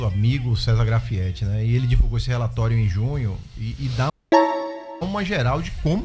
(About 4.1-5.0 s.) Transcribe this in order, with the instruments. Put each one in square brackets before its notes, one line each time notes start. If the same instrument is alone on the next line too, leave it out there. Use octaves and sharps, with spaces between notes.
[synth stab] E4 C#5 A5 A#5